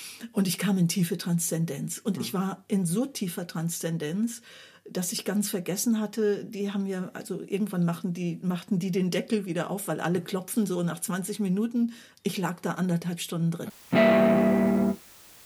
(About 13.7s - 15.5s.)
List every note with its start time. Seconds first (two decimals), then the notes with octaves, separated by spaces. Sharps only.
13.93 E2 A#2 E3 G3 A#3 E5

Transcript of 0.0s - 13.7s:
Und ich kam in tiefe Transzendenz. Und mhm. ich war in so tiefer Transzendenz, dass ich ganz vergessen hatte, die haben ja, also irgendwann machten die, machten die den Deckel wieder auf, weil alle klopfen so nach 20 Minuten. Ich lag da anderthalb Stunden drin.